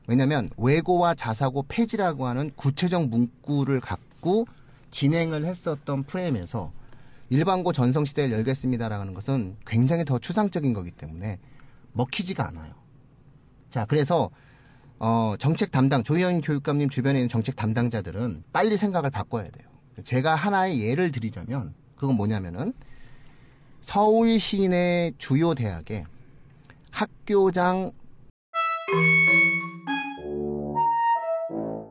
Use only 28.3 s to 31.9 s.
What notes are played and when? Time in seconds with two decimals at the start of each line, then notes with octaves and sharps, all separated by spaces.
28.54 E5
28.88 E3 G4 C#6
29.27 F3 E4 C#5
29.61 C#6
29.87 C#4 G#5
30.17 D2
30.75 A#5
31.16 E5
31.49 A1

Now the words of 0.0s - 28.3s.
왜냐하면 외고와 자사고 폐지라고 하는 구체적 문구를 갖고 진행을 했었던 프레임에서 일반고 전성 시대를 열겠습니다라는 것은 굉장히 더 추상적인 거기 때문에 먹히지가 않아요. 자, 그래서 어, 정책 담당 조희연 교육감님 주변에 있는 정책 담당자들은 빨리 생각을 바꿔야 돼요. 제가 하나의 예를 드리자면 그건 뭐냐면은 서울 시내 주요 대학에 학교장